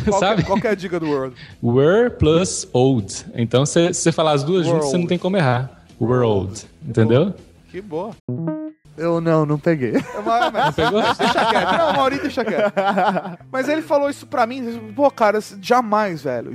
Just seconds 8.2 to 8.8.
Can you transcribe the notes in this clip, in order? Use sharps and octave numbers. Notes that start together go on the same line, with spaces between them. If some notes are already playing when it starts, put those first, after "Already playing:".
B2
E3
D#4